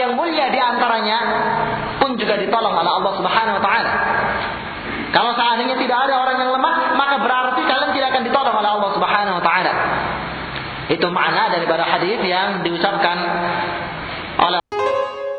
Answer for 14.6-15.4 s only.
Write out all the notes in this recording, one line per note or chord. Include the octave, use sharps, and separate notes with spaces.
G#4
C5
C#5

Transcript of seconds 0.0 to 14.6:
yang mulia di antaranya pun juga ditolong oleh Allah Subhanahu wa taala kalau seandainya tidak ada orang yang lemah maka berarti kalian tidak akan ditolong oleh Allah Subhanahu wa taala. Itu makna daripada hadis yang diucapkan oleh